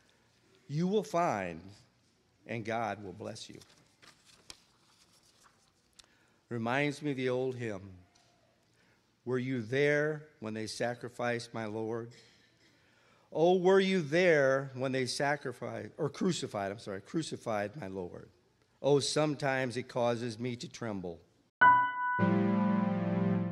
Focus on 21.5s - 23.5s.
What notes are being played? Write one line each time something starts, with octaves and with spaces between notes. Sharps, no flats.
B5 F#6
A2 F3 G3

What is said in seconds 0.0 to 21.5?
you will find, and God will bless you. Reminds me of the old hymn Were you there when they sacrificed my Lord? Oh, were you there when they sacrificed, or crucified, I'm sorry, crucified my Lord? Oh, sometimes it causes me to tremble,